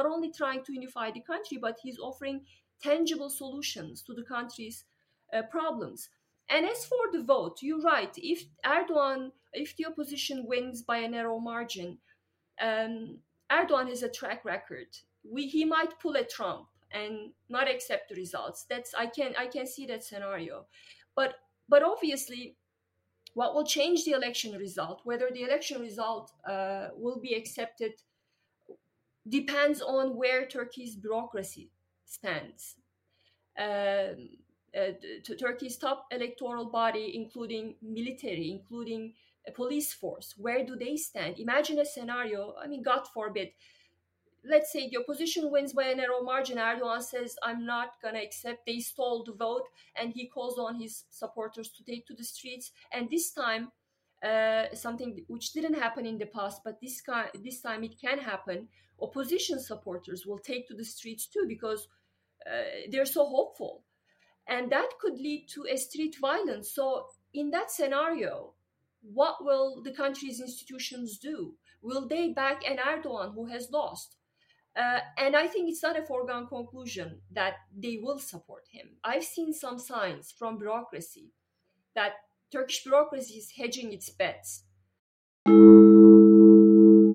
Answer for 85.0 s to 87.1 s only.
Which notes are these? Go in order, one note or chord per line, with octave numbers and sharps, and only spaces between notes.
G#3 E4 A4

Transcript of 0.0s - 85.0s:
only trying to unify the country but he's offering tangible solutions to the country's uh, problems. And as for the vote you're right. If erdogan if the opposition wins by a narrow margin um, erdogan has a track record. We, he might pull a trump and not accept the results. That's i can i can see that scenario. But but obviously what will change the election result, whether the election result uh, will be accepted, depends on where Turkey's bureaucracy stands. Um, Turkey's top electoral body, including military, including a police force, where do they stand? Imagine a scenario, I mean, God forbid, let's say the opposition wins by a narrow margin, Erdogan says, I'm not going to accept, they stole the vote, and he calls on his supporters to take to the streets. And this time, uh, something which didn't happen in the past, but this, kind, this time it can happen, opposition supporters will take to the streets too because uh, they're so hopeful. And that could lead to a street violence. So, in that scenario, what will the country's institutions do? Will they back an Erdogan who has lost? Uh, and I think it's not a foregone conclusion that they will support him. I've seen some signs from bureaucracy that Turkish bureaucracy is hedging its bets.